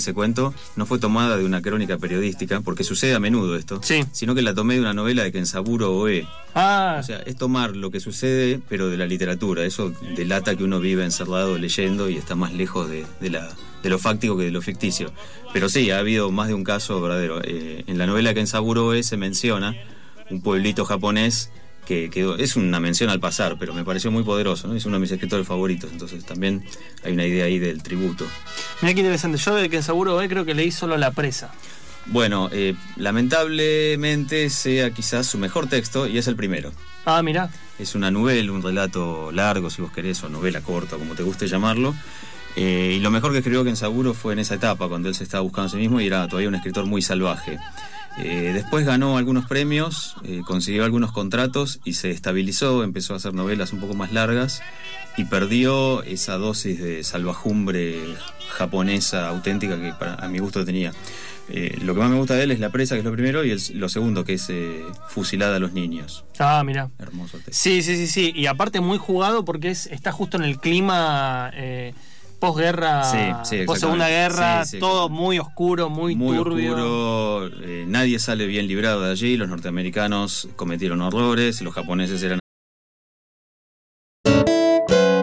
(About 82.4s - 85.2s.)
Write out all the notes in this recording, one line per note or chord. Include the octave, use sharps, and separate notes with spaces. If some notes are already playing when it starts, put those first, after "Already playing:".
D2 G#2 B2 C#4 D4 A4
E4
F#3 C#4 B4 C5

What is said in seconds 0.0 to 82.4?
ese cuento no fue tomada de una crónica periodística, porque sucede a menudo esto, Sí. sino que la tomé de una novela de Kensaburo Oe. Ah, O sea, es tomar lo que sucede, pero de la literatura. Eso delata que uno vive encerrado leyendo y está más lejos de, de la, de lo fáctico que de lo ficticio. Pero sí, ha habido más de un caso verdadero. Eh, en la novela Kensaburo Oe se menciona un pueblito japonés que quedó. Es una mención al pasar, pero me pareció muy poderoso, ¿no? Es uno de mis escritores favoritos, entonces también hay una idea ahí del tributo. Mira qué interesante. Yo de que seguro hoy creo que leí solo La Presa. Bueno, eh, lamentablemente sea quizás su mejor texto y es el primero. Ah, mira. Es una novela, un relato largo, si vos querés, o novela corta, como te guste llamarlo. Eh, y lo mejor que escribió Kensaburo fue en esa etapa, cuando él se estaba buscando a sí mismo y era todavía un escritor muy salvaje. Eh, después ganó algunos premios, eh, consiguió algunos contratos y se estabilizó, empezó a hacer novelas un poco más largas y perdió esa dosis de salvajumbre japonesa auténtica que para, a mi gusto tenía. Eh, lo que más me gusta de él es La presa, que es lo primero, y el- lo segundo, que es eh, Fusilada a los niños. Ah, mira. Hermoso texto. Sí, sí, sí, sí. Y aparte muy jugado porque es, está justo en el clima eh, posguerra, Sí, sí, post segunda guerra, Sí, todo muy oscuro, muy, muy turbio. oscuro, eh, nadie sale bien librado de allí, los norteamericanos cometieron horrores, los japoneses eran